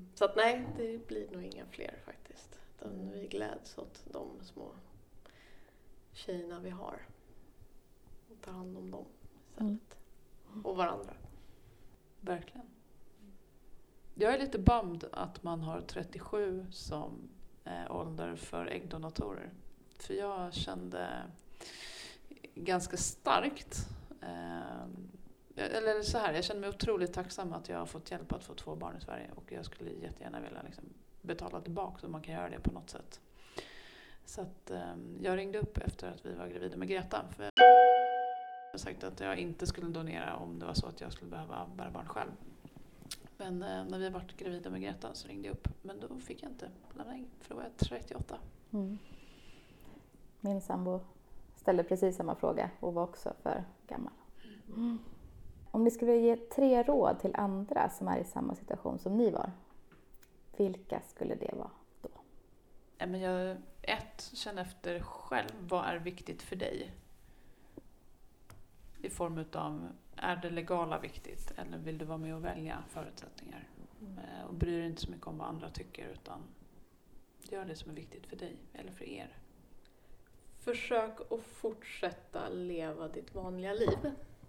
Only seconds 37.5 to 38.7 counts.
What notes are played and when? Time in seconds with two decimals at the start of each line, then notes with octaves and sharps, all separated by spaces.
37.57 B4 F#5 G6 F#7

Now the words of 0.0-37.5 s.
Så att nej, det blir nog inga fler faktiskt. Utan vi gläds åt de små tjejerna vi har. Och tar hand om dem istället. Och varandra. Verkligen. Jag är lite bummed att man har 37 som eh, ålder för äggdonatorer. För jag kände ganska starkt eh, eller så här, jag känner mig otroligt tacksam att jag har fått hjälp att få två barn i Sverige och jag skulle jättegärna vilja liksom betala tillbaka om man kan göra det på något sätt. Så att, eh, jag ringde upp efter att vi var gravida med Greta för jag